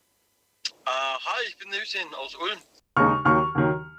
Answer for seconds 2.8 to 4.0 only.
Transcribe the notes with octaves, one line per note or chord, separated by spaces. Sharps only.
D#2 C#3 G#3 D#4 C#6 F6
D#2 D#3 F#3 C#6 F6
D#2 D#3 F#3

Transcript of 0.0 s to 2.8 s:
Uh, hi, ich bin Hüseyin aus Ulm.